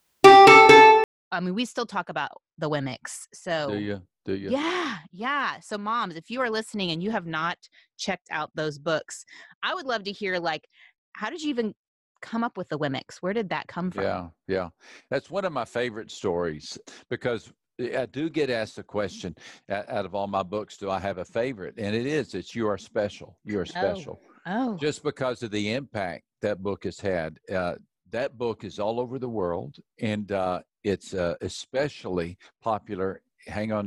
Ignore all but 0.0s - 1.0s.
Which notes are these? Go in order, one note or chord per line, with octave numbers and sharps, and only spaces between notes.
G4
A4
A4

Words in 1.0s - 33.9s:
I mean, we still talk about the Wemmicks. So, do you? Do you? Yeah, yeah. So, moms, if you are listening and you have not checked out those books, I would love to hear like, how did you even come up with the Wemmicks? Where did that come from? Yeah, yeah. That's one of my favorite stories because I do get asked the question out of all my books, do I have a favorite? And it is, it's You Are Special. You Are oh, Special. Oh. oh. Just because of the impact that book has had. Uh, that book is all over the world and uh, it's uh, especially popular, hang on